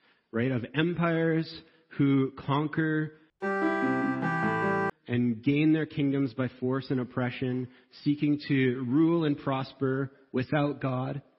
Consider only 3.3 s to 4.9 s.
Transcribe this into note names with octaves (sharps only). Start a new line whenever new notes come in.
G3 G4
E4
C3
C3
E3 G4
A2
G3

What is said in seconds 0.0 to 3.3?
right, of empires who conquer